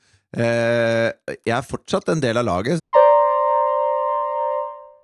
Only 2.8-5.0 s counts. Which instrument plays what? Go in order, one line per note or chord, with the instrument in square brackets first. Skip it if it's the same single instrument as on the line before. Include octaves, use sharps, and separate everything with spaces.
[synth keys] C5 D5 A#5 C6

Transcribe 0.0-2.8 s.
Uh, jeg er fortsatt en del av laget,